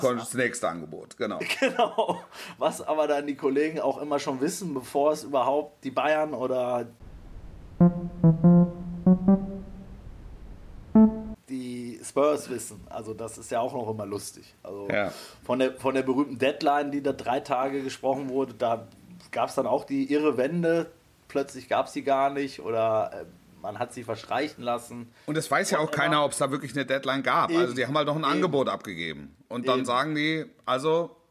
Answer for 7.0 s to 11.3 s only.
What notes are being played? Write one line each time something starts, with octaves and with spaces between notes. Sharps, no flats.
F3
E3
F3
F#3
G3
A3